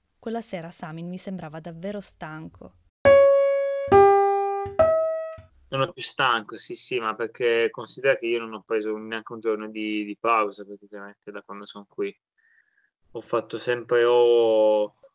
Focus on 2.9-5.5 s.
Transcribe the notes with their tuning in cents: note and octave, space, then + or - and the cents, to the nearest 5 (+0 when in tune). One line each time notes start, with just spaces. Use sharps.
C#5 +0
G4 +25
E5 -45